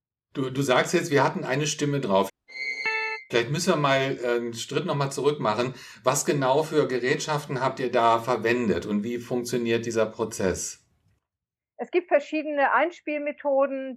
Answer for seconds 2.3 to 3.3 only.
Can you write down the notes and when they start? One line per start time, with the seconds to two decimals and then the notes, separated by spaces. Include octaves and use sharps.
2.51 C7 C#7
2.86 A4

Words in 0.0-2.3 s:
Du, du sagst jetzt, wir hatten eine Stimme drauf.